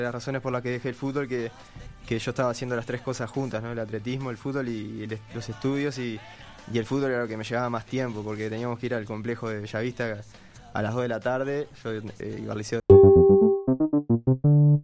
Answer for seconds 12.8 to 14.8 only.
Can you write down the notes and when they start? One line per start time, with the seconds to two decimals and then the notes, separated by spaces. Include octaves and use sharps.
12.90 G2 G4
13.03 G2
13.16 F2
13.29 G2
13.41 A2
13.67 C3
13.80 D#3
13.93 D3
14.10 A#2
14.27 C3
14.44 D3